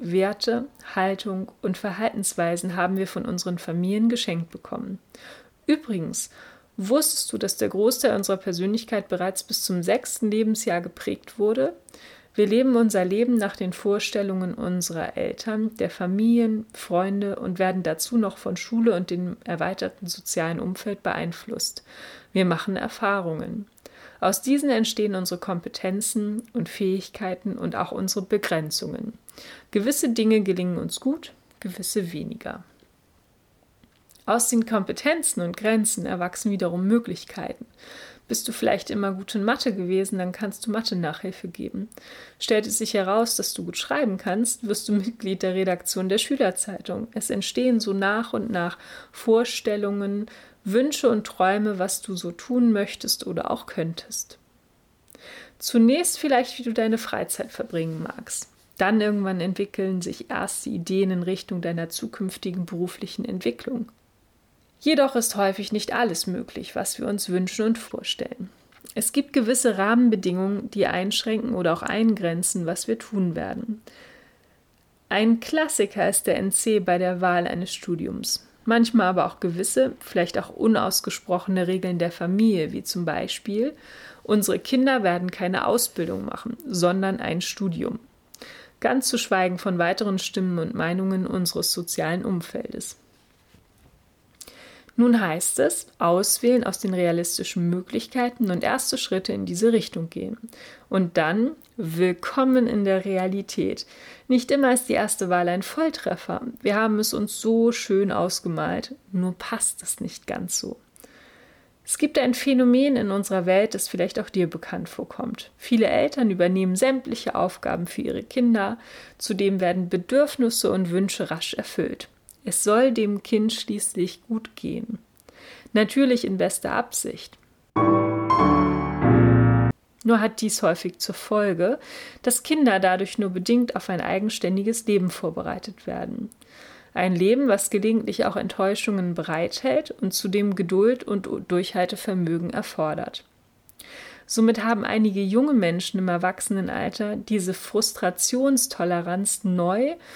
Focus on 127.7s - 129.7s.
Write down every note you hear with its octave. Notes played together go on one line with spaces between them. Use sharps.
A2 E3 G3 C#6
C6
D2 D3 F#3 C#6
C2 A#2 F3 G#3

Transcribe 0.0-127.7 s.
Werte, Haltung und Verhaltensweisen haben wir von unseren Familien geschenkt bekommen. Übrigens, Wusstest du, dass der Großteil unserer Persönlichkeit bereits bis zum sechsten Lebensjahr geprägt wurde? Wir leben unser Leben nach den Vorstellungen unserer Eltern, der Familien, Freunde und werden dazu noch von Schule und dem erweiterten sozialen Umfeld beeinflusst. Wir machen Erfahrungen. Aus diesen entstehen unsere Kompetenzen und Fähigkeiten und auch unsere Begrenzungen. Gewisse Dinge gelingen uns gut, gewisse weniger. Aus den Kompetenzen und Grenzen erwachsen wiederum Möglichkeiten. Bist du vielleicht immer gut in Mathe gewesen, dann kannst du Mathe-Nachhilfe geben. Stellt es sich heraus, dass du gut schreiben kannst, wirst du Mitglied der Redaktion der Schülerzeitung. Es entstehen so nach und nach Vorstellungen, Wünsche und Träume, was du so tun möchtest oder auch könntest. Zunächst vielleicht, wie du deine Freizeit verbringen magst. Dann irgendwann entwickeln sich erste Ideen in Richtung deiner zukünftigen beruflichen Entwicklung. Jedoch ist häufig nicht alles möglich, was wir uns wünschen und vorstellen. Es gibt gewisse Rahmenbedingungen, die einschränken oder auch eingrenzen, was wir tun werden. Ein Klassiker ist der NC bei der Wahl eines Studiums. Manchmal aber auch gewisse, vielleicht auch unausgesprochene Regeln der Familie, wie zum Beispiel, unsere Kinder werden keine Ausbildung machen, sondern ein Studium. Ganz zu schweigen von weiteren Stimmen und Meinungen unseres sozialen Umfeldes. Nun heißt es, auswählen aus den realistischen Möglichkeiten und erste Schritte in diese Richtung gehen. Und dann willkommen in der Realität. Nicht immer ist die erste Wahl ein Volltreffer. Wir haben es uns so schön ausgemalt, nur passt es nicht ganz so. Es gibt ein Phänomen in unserer Welt, das vielleicht auch dir bekannt vorkommt. Viele Eltern übernehmen sämtliche Aufgaben für ihre Kinder, zudem werden Bedürfnisse und Wünsche rasch erfüllt. Es soll dem Kind schließlich gut gehen. Natürlich in bester Absicht.